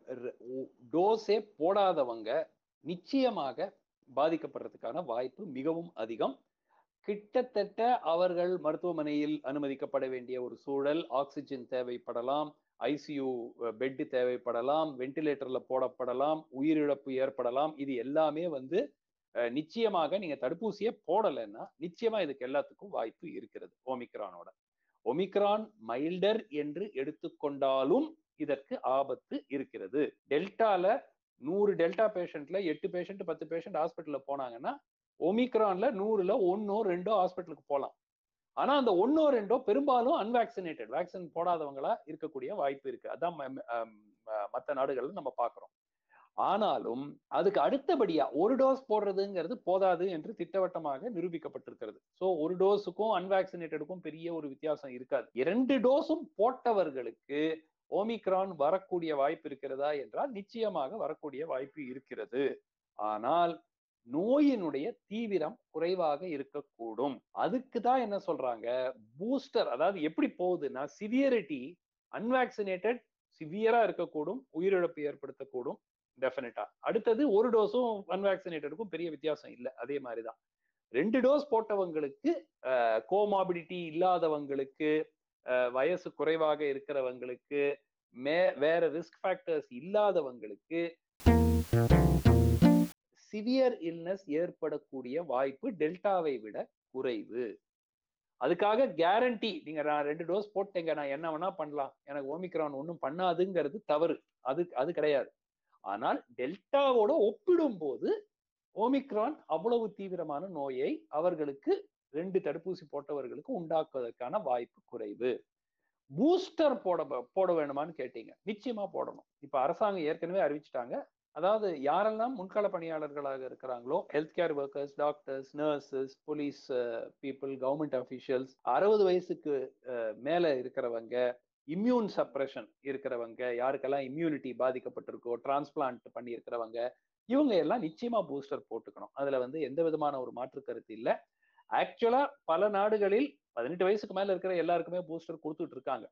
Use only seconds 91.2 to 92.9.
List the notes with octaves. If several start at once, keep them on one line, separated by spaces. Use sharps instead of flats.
E2 A#3
A#2
C2 D3 E3 F3
E2 A#2 A#3
F3 A#3 D4